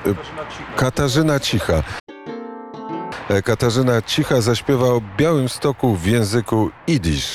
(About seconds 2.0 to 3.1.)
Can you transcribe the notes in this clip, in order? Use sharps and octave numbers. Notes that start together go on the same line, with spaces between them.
D4 G4 C#5
A#3 C4 A4
A3 C4
E3 F#3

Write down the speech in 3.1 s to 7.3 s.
E, Katarzyna Cicha zaśpiewa o Białymstoku w języku idisz.